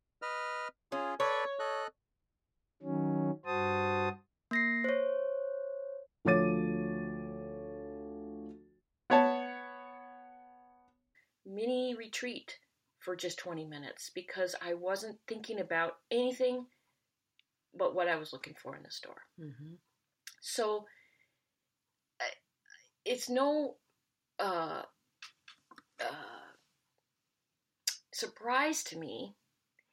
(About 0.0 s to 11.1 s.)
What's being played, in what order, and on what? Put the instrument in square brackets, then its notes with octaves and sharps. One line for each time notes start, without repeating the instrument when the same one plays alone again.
[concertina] B4 D#5 F6
[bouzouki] C#4 [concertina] F4 G#4
[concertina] A4 B4 D5 [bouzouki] C#5
[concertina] A4 D#5 F#6
[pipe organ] D#3 F#3 C#4
G2 F#4 C5 A5 D#6
[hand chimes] A#3 A#6 C7
C5 C#5
[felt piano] D2 F3 C#5 D6 A6 D#7
[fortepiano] B3 C#5 A5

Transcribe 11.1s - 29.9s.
mini retreat for just 20 minutes because I wasn't thinking about anything but what I was looking for in the store. Mhm. So I- it's no uh, uh, surprise to me